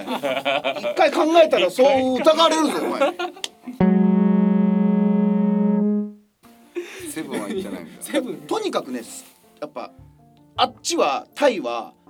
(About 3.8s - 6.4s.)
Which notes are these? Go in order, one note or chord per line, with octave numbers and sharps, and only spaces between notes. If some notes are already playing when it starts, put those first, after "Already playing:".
F#3 G#3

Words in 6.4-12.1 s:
セブンは行ってないみたいセブン？とにかくねやっぱあっちはタイは